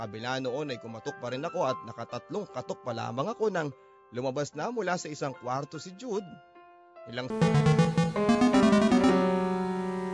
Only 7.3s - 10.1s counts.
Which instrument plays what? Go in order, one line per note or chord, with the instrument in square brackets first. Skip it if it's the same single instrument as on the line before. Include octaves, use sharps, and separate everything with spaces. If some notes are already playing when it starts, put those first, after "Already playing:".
Already playing: [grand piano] A3
[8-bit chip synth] E3 [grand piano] A3
[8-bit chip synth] D3
D#3
E3
E3
[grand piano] G#3
[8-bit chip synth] A#3
B3
[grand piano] G3 [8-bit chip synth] C4
[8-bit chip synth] A3
G#3
A3
[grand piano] F#3 [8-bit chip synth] B3
[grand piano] G3 [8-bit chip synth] C4
[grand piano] F#3